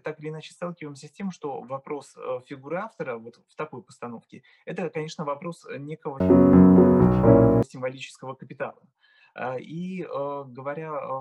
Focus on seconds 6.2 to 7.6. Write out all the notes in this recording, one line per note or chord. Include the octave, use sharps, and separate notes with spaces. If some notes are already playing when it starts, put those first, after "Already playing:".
Already playing: F#2
C#3 F#3 B3
F#2
C#3 F#3 B3
B1
A#2 A#3 C#4 E4